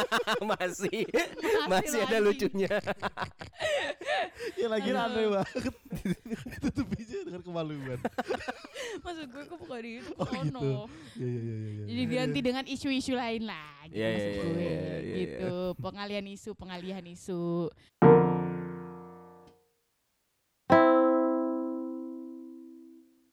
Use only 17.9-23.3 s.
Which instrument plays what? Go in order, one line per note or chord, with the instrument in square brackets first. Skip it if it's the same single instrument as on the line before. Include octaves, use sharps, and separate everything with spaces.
[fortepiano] F2 D3 A#4
[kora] C4 E4